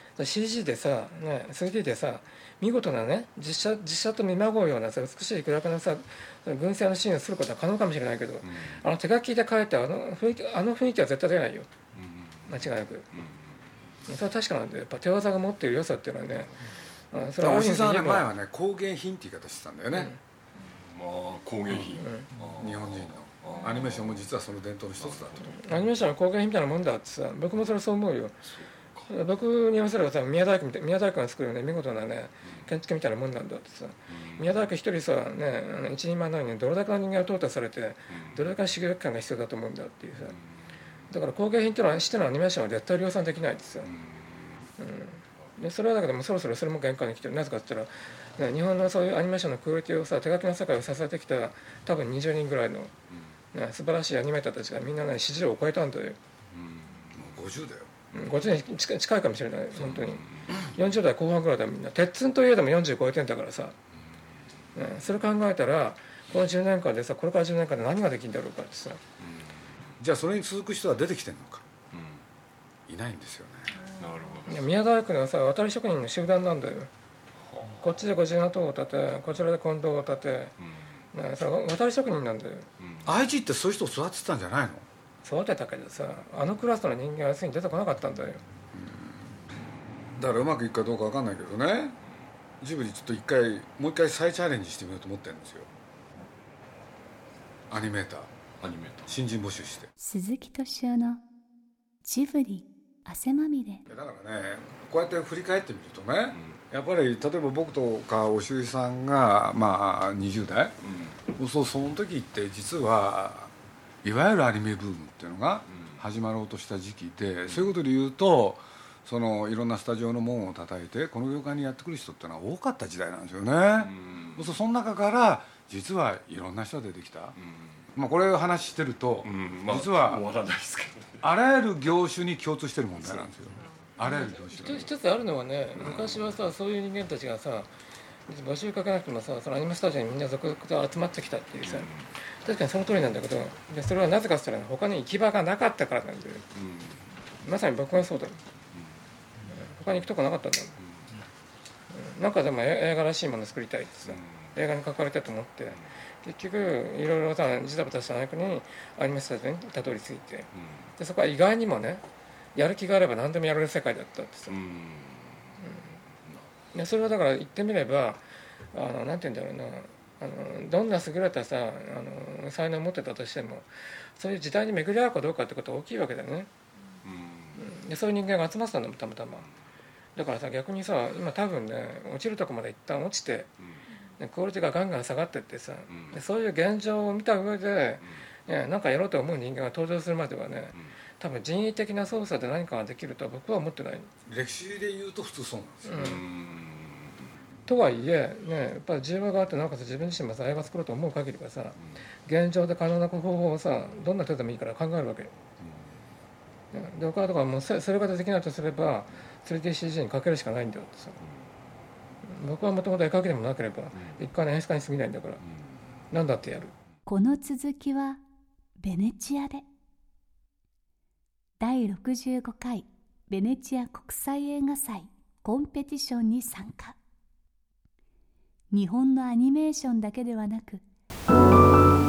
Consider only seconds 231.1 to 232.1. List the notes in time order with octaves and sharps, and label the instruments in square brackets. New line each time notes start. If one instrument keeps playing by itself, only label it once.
[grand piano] F#1 F#2 D3 F#3 B3 E6
D6
E6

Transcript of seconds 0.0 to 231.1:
CG でさ、ね、3D でさ 見事なね実写実写と見まごうようなさ美しいクラゲのさ群生のシーンをすることは可能かもしれないけど、あの手書きで書いてあの雰囲気あの雰囲気は絶対出ないよ。間違いなく、それは確かなんでやっぱ手技が持っている良さっていうのはねあそれはおじさんはね言えば前はね工芸品って言い方してたんだよね、まあ工芸品。日本人の。アニメーションも実はその伝統の一つだと。アニメーションは工芸品みたいなもんだってさ僕もそれそう思うよ僕に言わせればさ宮大工みたい宮大工が作るね見事なね建築みたいなもんなんだってさ。宮大工一人さね一人前なのにどれだけの人間が淘汰されてどれだけの修行期間が必要だと思うんだっていうさ。だから工芸品っていうのはしてのアニメーションは絶対量産できないですよ、うん、でそれはだけどもそろそろそれも限界に来てる。なぜかって言ったら、ね、日本のそういうアニメーションのクオリティをさ手書きの世界を支えてきた 多分20人ぐらいの、ね、素晴らしいアニメーターたちがみんなね支持量を超えたんだよ。もう50だよ。うん50に近いかもしれない本当に 40代後半ぐらいだみん。な鉄寸といえども40超えてん。だからさ、ね、それ考えたら この10年間でさこれから10年間で何ができるん。だろうかってさ、じゃあそれに続く人は出てきてるのか、いないん。ですよねなるほいや宮大工のさ渡り職人の集団なん。だよ こっちで57棟を建てこちらで近藤を建て、ね、それ渡り職人なん。だよ愛知ってそういう人を育ててたん。じゃないの育てたけどさあのクラスの人間は要するに出てこなかったんだよ。だからうまくいくかどうかわかんないけどね。ジブリちょっと一回もう一回再チャレンジしてみようと思ってるんですよ。アニメーター。どアニメーター。新人募集して。鈴木敏夫のジブリ汗まみれ。だからねこうやって振り返ってみるとね、やっぱり例えば僕とかおしゅうさんがまあ20代、そうその時って実はいわゆるアニメブームっていうのが始まろうとした時期で、そういうことで言うとそのいろんなスタジオの門を叩いてこの業界にやってくる人っていうのは多かった時代なんですよね、そうするとその中から実はいろんな人が出てきた、まあこれを話してると、うん。まあ実はあらゆる業種に共通してる問題なんですよ。あらゆる業種一つあるのはね昔はさそういう人間たちがさ募集かけなくてもさそのアニメスタジオにみんな続々と集まってきたっていうさ。確かにその通りなんだけどでそれはなぜかって言ったら他に行き場がなかったからなんだよ。まさに僕がそうだよ。他に行くとこなかったんだよ。うん。なんかでもえ映画らしいもの作りたいってさ映画に関わりたいと思って結局いろいろさジタバタした中にアニメスタジオにたどり着いてでそこは意外にもねやる気があれば何でもやれる世界だったってさでそれはだから言ってみればあのなんて言うんだろうな。あのどんな優れたさあの才能を持ってたとしてもそういう時代に巡り合うかどうかってことは大きいわけだよね、でそういう人間が集まってたんだもんたまたま。だからさ逆にさ今多分ね落ちるとこまで一旦落ちて、ねクオリティがガンガン下がってってさ、でそういう現状を見た上で、ね、なんかやろうと思う人間が登場するまではね、多分人為的な操作で何かができるとは僕は思ってない。歴史で言うと普通そうなんですよ、とはいえ、ね、やっぱり自由があってなおかつ自分自身もさ映画作ろうと思う限りはさ、現状で可能な方法をさどんな手でもいいから考えるわけよ、ねで僕はだからもうそそれができないとすれば 3DCG にかけるしかないんだよってさ、僕はもともと絵描きでもなければ一回の演出家に過ぎないんだから、何だってやる。この続きはベネチアで。第 65回 ベネチア国際映画祭コンペティションに参加。日本のアニメーションだけではなく